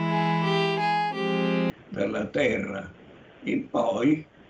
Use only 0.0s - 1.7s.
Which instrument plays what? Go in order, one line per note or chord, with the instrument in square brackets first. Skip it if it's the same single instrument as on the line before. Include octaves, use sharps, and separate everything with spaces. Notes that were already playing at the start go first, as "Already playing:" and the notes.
Already playing: [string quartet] E3 G#3 E4
G#4
G4
G#4
F3 G#3 C4 G4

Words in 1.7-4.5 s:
dalla terra in poi